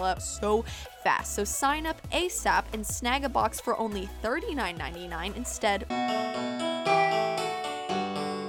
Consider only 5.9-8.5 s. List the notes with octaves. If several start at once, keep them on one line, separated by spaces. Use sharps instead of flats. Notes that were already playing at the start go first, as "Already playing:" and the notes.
Already playing: B2 F#4
A3
B2
E4
E3 G4
A3
F#4 A4
D4
G2 F#4
D3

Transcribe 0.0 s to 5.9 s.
out so fast. So sign up ASAP and snag a box for only $39.99 instead